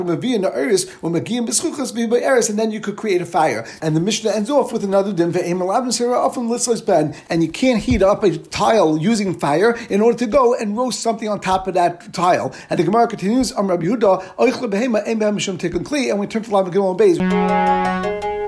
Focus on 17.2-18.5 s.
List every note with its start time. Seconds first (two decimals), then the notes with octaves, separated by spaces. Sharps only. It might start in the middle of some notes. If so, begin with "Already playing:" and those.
Already playing: F#3
17.30 G#3
17.49 G#3
17.67 C#4
17.85 F#4
18.03 G#3
18.22 G#3